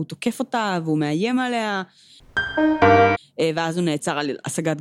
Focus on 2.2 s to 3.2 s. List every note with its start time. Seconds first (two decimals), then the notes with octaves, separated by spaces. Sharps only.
2.37 G6
2.57 D#4
2.82 G2 A#3